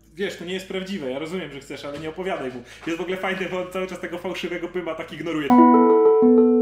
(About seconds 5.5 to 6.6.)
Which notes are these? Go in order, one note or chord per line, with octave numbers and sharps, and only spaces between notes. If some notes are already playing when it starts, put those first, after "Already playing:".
Already playing: B3 F#5 B5
E4
A4
A4
A4
B3
A4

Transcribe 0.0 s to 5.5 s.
wiesz, to nie jest prawdziwe, ja rozumiem, że chcesz, ale nie opowiadaj mu. Jest w ogóle fajne, bo on cały czas tego fałszywego pyma tak ignoruje.